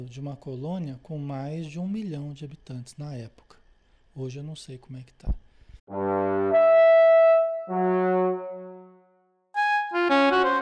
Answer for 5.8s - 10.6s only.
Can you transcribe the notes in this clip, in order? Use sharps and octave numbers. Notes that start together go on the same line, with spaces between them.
G2
E5
F#3
G#5
F4
C#4
F#4
C5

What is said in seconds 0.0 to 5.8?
de uma colônia com mais de um milhão de habitantes na época. Hoje eu não sei como é que está.